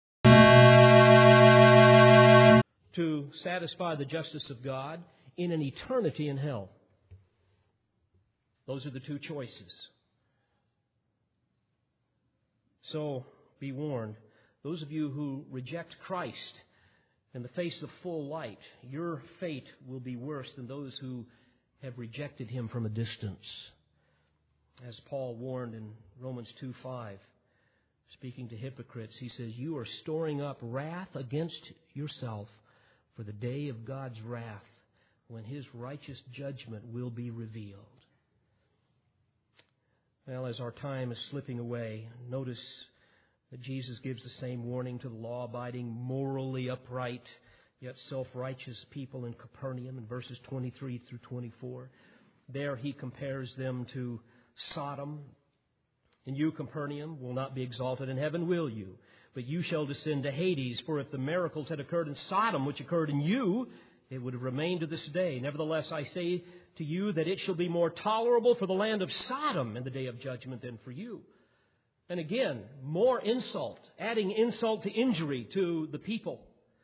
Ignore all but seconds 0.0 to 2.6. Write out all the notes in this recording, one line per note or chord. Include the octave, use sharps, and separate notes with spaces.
B2 A3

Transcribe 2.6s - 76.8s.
to satisfy the justice of God in an eternity in hell. Those are the two choices. So be warned. Those of you who reject Christ in the face of full light, your fate will be worse than those who have rejected him from a distance. As Paul warned in Romans 2 5, speaking to hypocrites, he says, You are storing up wrath against yourself for the day of God's wrath when his righteous judgment will be revealed. Well, as our time is slipping away, notice that Jesus gives the same warning to the law abiding, morally upright, yet self righteous people in Capernaum in verses 23 through 24. There he compares them to Sodom. And you, Capernaum, will not be exalted in heaven, will you? But you shall descend to Hades, for if the miracles had occurred in Sodom, which occurred in you, it would have remained to this day. Nevertheless, I say to you that it shall be more tolerable for the land of Sodom in the day of judgment than for you. And again, more insult, adding insult to injury to the people.